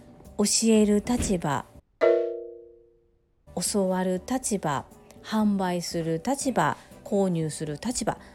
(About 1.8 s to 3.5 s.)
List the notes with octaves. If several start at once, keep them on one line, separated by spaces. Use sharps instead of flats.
F4 A#4 B4 C#5 D#5 E5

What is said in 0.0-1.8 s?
教える立場